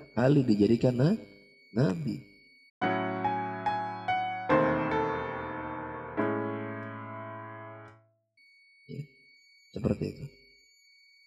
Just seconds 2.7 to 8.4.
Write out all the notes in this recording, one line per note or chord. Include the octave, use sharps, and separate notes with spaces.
A2 F#3 C#4 E4 F#5
G#5
G#5
F#5
E1 D#2 D#3 A3 C4 C5
A4
A2 G#3 C#4 E4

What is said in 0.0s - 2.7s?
Ali dijadikan Nabi.